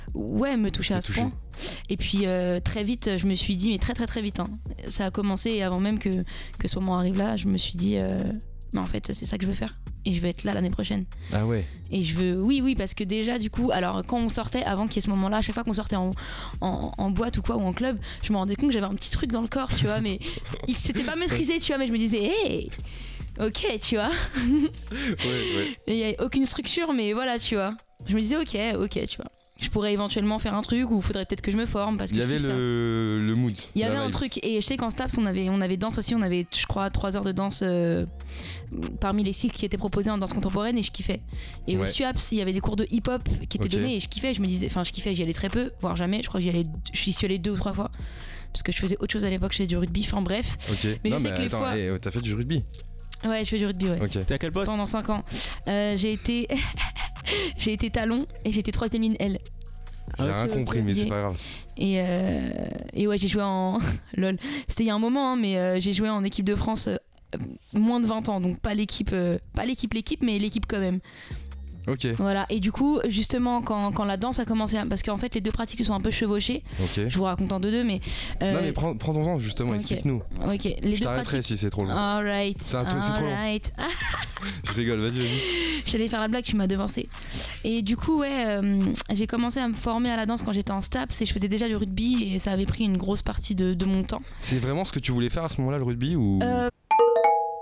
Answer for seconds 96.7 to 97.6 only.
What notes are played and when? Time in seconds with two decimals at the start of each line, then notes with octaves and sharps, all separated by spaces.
96.91 A5
96.99 A#4
97.08 B4
97.16 E5
97.24 G#5